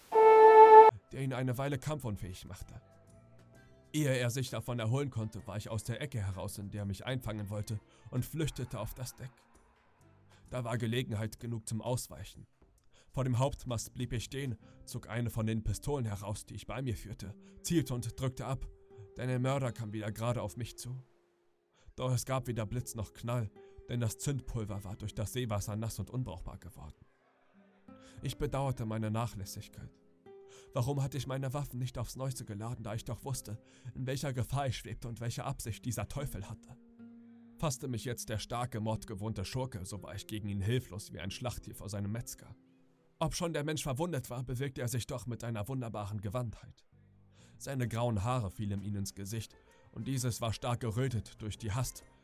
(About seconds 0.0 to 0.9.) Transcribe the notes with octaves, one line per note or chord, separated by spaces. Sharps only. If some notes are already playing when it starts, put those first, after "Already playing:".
A4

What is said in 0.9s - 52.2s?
der ihn eine Weile kampfunfähig machte. Ehe er sich davon erholen konnte, war ich aus der Ecke heraus, in der er mich einfangen wollte, und flüchtete auf das Deck. Da war Gelegenheit genug zum Ausweichen. Vor dem Hauptmast blieb ich stehen, zog eine von den Pistolen heraus, die ich bei mir führte, zielte und drückte ab, denn der Mörder kam wieder gerade auf mich zu. Doch es gab weder Blitz noch Knall, denn das Zündpulver war durch das Seewasser nass und unbrauchbar geworden. Ich bedauerte meine Nachlässigkeit. Warum hatte ich meine Waffen nicht aufs Neueste geladen, da ich doch wusste, in welcher Gefahr ich schwebte und welche Absicht dieser Teufel hatte? Fasste mich jetzt der starke, mordgewohnte Schurke, so war ich gegen ihn hilflos wie ein Schlachttier vor seinem Metzger. Ob schon der Mensch verwundet war, bewegte er sich doch mit einer wunderbaren Gewandtheit. Seine grauen Haare fielen ihm ins Gesicht, und dieses war stark gerötet durch die Hast,